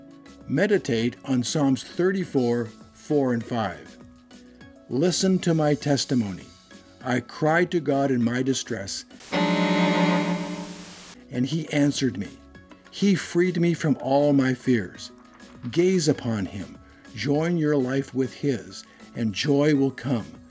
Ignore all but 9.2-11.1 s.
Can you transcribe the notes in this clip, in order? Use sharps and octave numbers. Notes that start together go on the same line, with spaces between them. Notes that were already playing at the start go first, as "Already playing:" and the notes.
F3 F#3 G#3 D4 D#4